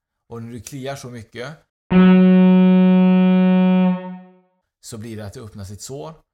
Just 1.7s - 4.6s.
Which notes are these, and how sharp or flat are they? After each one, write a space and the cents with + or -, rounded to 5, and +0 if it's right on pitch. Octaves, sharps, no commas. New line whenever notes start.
F#3 -5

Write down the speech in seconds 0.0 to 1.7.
Och när du kliar så mycket